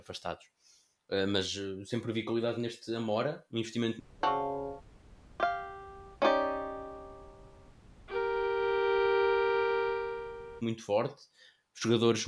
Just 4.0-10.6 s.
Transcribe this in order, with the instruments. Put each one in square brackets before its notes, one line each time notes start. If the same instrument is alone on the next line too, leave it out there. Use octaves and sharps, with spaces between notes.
[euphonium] C#3 [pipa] C4 D5 F5 [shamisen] F#4 [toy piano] A5 C#6
[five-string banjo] G4 F5
C#4 D#4 G4 D5
[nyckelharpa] G4 A#4